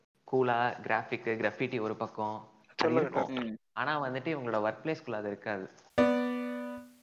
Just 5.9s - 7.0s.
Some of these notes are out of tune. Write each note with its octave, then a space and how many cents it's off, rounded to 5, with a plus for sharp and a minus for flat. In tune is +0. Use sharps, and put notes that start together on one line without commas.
B3 +0 D5 +0